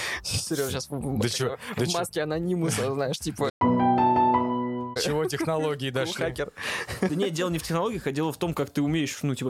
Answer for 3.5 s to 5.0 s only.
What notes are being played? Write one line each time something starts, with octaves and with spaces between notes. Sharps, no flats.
B2 F#3 B3 B5
G5
A5
A5
B5